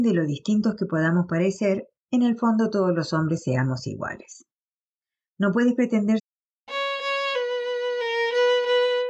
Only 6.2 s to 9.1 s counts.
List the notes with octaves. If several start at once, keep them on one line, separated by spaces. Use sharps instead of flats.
C#5
C#5
B4
A#4
B4
B4